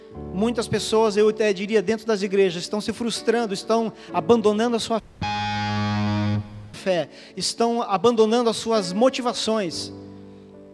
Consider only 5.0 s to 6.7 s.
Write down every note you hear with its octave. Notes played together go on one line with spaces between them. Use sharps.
G#2 G#5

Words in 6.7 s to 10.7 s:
fé, estão abandonando as suas motivações,